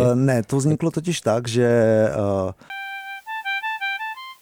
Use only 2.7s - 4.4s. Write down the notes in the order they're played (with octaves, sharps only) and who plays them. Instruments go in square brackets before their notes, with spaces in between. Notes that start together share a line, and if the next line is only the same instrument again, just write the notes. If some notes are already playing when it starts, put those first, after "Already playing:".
Already playing: [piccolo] G5
A5
G5
A5
G5
A5
C6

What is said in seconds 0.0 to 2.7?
Uh, ne, to vzniklo totiž tak, že uh,